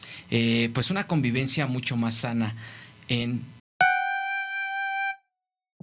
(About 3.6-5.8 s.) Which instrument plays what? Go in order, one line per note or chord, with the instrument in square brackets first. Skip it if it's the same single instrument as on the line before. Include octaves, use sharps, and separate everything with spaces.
[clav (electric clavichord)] F#5 [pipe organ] G5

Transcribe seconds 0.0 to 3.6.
eh, pues una convivencia mucho más sana en